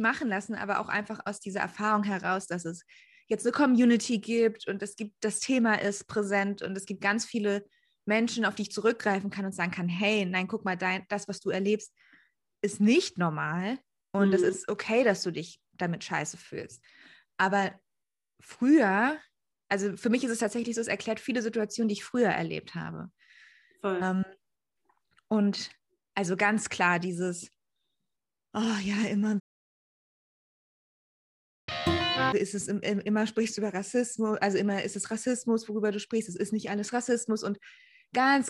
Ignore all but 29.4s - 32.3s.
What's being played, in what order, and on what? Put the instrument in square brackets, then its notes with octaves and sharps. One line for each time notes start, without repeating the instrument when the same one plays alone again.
[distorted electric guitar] D#5 F5
[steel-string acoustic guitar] F4
[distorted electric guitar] B4
[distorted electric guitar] C3 F3 [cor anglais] C4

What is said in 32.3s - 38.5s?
ist es, immer sprichst du über Rassismus, also immer ist es Rassismus, worüber du sprichst, es ist nicht alles Rassismus und ganz,